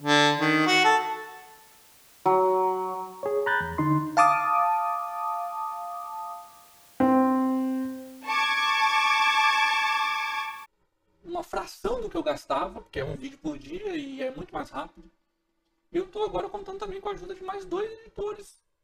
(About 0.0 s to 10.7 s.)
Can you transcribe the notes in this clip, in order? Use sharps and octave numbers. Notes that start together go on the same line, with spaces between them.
D3
D#3
F#4
A4
F#3
G#4 C#5
A#5 B5 F#6 G6 A6
E2
D3 D#4 C6
F5 A5 D6 D#6
C4
A5 C#6 D6 G#6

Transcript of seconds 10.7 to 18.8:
uma fração do que eu gastava, porque é um vídeo por dia e é muito mais rápido. E eu tô agora contando também com a ajuda de mais dois editores